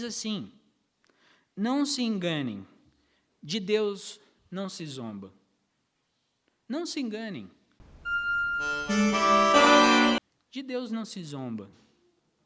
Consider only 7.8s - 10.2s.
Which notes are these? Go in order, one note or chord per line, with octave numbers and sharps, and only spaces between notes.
F6
D3
G#3 D4 A4 D5
E4 G4 D5 E5 D6
F#3 A#3 D4 C5 G5 B5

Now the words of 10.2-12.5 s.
de Deus não se zomba.